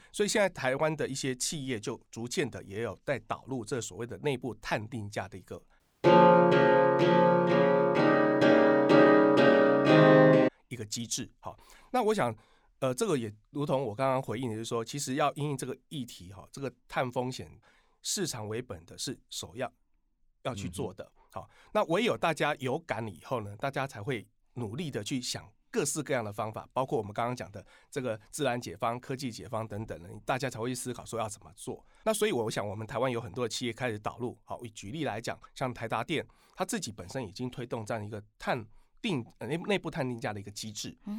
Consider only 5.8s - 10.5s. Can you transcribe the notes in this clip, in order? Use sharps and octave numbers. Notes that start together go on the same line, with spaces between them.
C#3 F3 A#3
C#3 F3 A#3
C#3 F3 A#3
C#3 F3 A#3
C#3 G3 A#3 D#4
C#3 G3 A#3 D#4
C#3 G3 A#3 D#4
C#3 G3 A#3 D#4
C3 D#3 G#3 D#4
C3 D#3